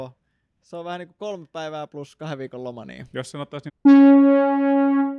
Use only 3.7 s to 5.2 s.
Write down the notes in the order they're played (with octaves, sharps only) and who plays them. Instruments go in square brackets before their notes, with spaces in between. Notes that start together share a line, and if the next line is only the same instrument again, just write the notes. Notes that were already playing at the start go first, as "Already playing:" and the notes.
[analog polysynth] C#4